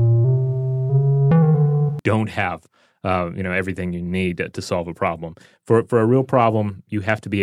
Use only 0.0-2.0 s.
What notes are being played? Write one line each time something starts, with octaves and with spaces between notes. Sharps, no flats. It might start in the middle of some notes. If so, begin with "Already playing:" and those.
Already playing: A#2
C3
C#3
E3
D#3
D3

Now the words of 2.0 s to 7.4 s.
don't have uh, you know everything you need to, to, solve a problem. For for a real problem, you have to be